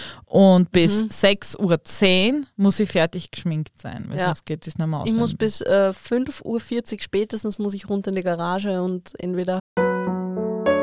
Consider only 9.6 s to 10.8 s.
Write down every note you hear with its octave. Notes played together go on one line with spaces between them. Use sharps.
F#3 B4
F#3
A3
D4 C#5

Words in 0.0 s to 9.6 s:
und bis Mhm. 6.10 Uhr muss ich fertig geschminkt sein, weil Ja. sonst geht es nicht mehr aus. Ich muss bis äh, 5.40 Uhr spätestens muss ich runter in die Garage und entweder